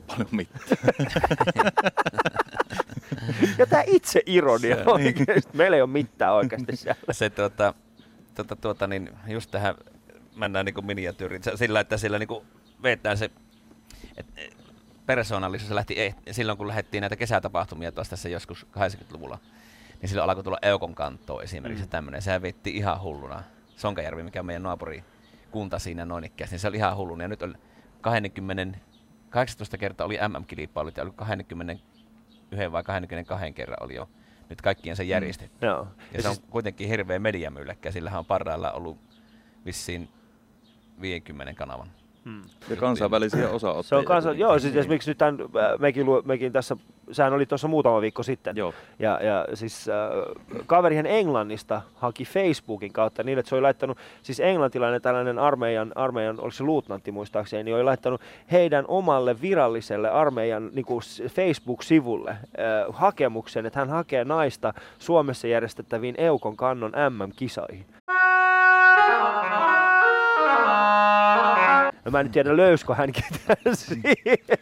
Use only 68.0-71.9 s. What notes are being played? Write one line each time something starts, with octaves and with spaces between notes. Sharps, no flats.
F#4
G#4
A#3
G#3
G#3
F#3
G#3
E4
F#4
A#4
D#4
C#4
A#3
G#3
A#3
G#3
F#3
C#4